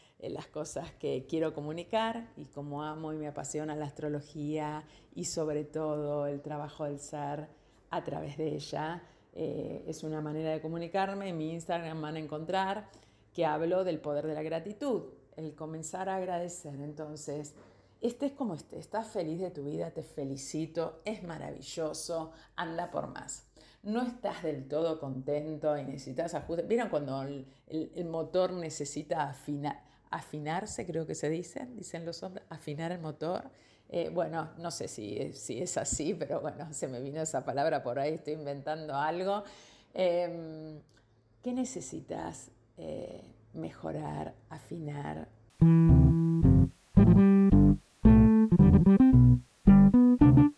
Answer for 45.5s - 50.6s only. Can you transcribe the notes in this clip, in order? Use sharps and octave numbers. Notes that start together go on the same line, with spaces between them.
E3
D2 C3
G1 F2 C3
A1 A2 G3
F3
G3
G1 G2 D3
B1 A2 A3
F3
F1 E2 D3 G3
G3
F3
G3
C4
B1 B2 B3
G1 G2 D3 G3
B3
D2 C3 D4
D4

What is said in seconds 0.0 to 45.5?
eh, las cosas que quiero comunicar y como amo y me apasiona la astrología y sobre todo el trabajo del ser a través de ella. Eh, es una manera de comunicarme, en mi Instagram van a encontrar que hablo del poder de la gratitud, el comenzar a agradecer. Entonces, estés como estés, estás feliz de tu vida, te felicito, es maravilloso, anda por más. No estás del todo contento y necesitas ajustes. ¿Vieron cuando el, motor necesita afinarse, creo que se dice, dicen los hombres, afinar el motor? Eh, bueno, no sé si, si, es así, pero bueno, se me vino esa palabra por ahí, estoy inventando algo. Em, ¿Qué necesitas? Eh, mejorar, afinar,